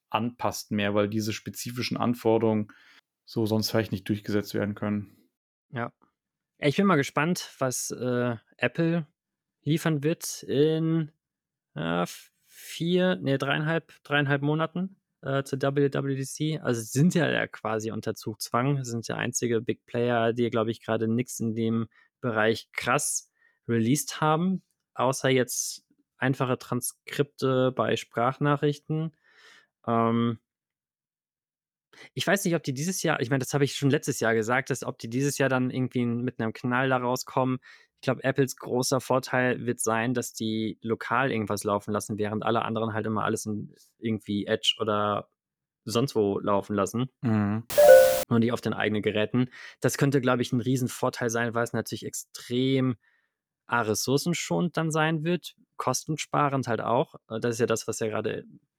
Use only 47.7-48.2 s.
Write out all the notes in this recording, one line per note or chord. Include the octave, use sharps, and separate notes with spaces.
D5
F5
C5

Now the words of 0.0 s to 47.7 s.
anpasst mehr, weil diese spezifischen Anforderungen so sonst vielleicht nicht durchgesetzt werden können. Ja. Ich bin mal gespannt, was äh, Apple liefern wird in äh, vier, nee, dreieinhalb, dreieinhalb Monaten äh, zur WWDC. Also sind ja, quasi unter Zugzwang, sind ja einzige Big Player, die, glaube ich, gerade nichts in dem Bereich krass released haben, außer jetzt einfache Transkripte bei Sprachnachrichten. Ähm, ich weiß nicht, ob die dieses Jahr, ich meine, das habe ich schon letztes Jahr gesagt, dass ob die dieses Jahr dann irgendwie mit einem Knall da rauskommen. Ich glaube, Apples großer Vorteil wird sein, dass die lokal irgendwas laufen lassen, während alle anderen halt immer alles in irgendwie Edge oder sonst wo laufen lassen mhm.